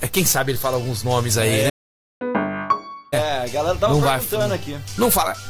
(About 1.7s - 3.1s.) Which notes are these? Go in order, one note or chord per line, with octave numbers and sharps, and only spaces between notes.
B3
G1
C#6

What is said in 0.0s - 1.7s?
Quem sabe ele fala alguns nomes aí, né?